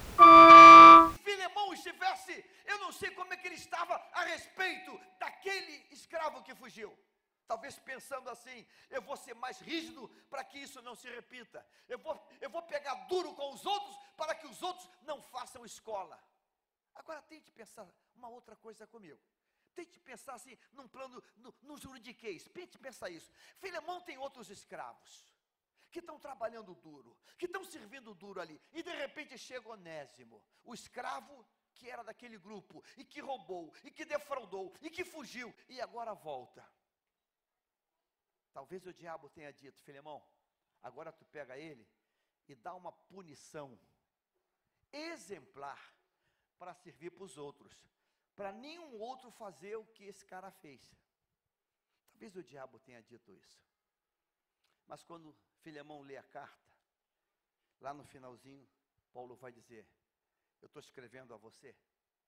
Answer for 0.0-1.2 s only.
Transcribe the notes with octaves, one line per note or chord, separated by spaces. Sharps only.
E4 D6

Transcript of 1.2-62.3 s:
Filemão estivesse, eu não sei como é que ele estava a respeito daquele escravo que fugiu. Talvez pensando assim, eu vou ser mais rígido para que isso não se repita. Eu vou, eu vou pegar duro com os outros para que os outros não façam escola. Agora tente pensar uma outra coisa comigo. Tente pensar assim, num plano, no, juridiquês. Tente pensar isso. Filemão tem outros escravos que estão trabalhando duro, que estão servindo duro ali, e de repente chega Onésimo, o escravo que era daquele grupo, e que roubou, e que defraudou, e que fugiu, e agora volta. Talvez o diabo tenha dito, Filemão, agora tu pega ele e dá uma punição exemplar para servir para os outros, para nenhum outro fazer o que esse cara fez. Talvez o diabo tenha dito isso. Mas quando Filemão lê a carta, lá no finalzinho, Paulo vai dizer: Eu estou escrevendo a você,